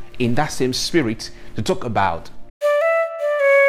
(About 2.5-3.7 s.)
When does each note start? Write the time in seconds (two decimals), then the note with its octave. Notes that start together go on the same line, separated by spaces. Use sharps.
2.62 D5
2.81 E5
3.20 D5
3.40 C#5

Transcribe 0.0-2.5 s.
in that same spirit to talk about